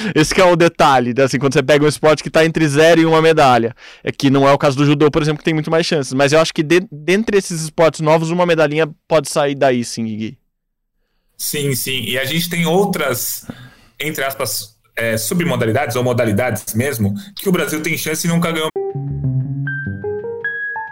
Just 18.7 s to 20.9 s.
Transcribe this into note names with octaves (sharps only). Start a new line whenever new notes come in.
G4
C#3
C#2
C3
C#3
G6
G2
G#4
A#4
G#6
A5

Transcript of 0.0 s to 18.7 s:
Esse é o detalhe, né? assim, quando você pega um esporte que está entre zero e uma medalha. É que não é o caso do judô, por exemplo, que tem muito mais chances. Mas eu acho que de, dentre esses esportes novos, uma medalhinha pode sair daí, sim, Gui. Sim, sim. E a gente tem outras, entre aspas, é, submodalidades ou modalidades mesmo, que o Brasil tem chance e nunca ganhou